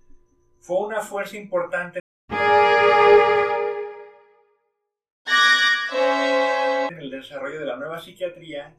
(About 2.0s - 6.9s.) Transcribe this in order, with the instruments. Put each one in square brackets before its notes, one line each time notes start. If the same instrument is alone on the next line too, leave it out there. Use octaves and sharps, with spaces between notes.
[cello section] G#4 A#4 D5
[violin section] D6 F#6 G#6 A#6
C#4 C5 E5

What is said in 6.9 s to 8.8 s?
en el desarrollo de la nueva psiquiatría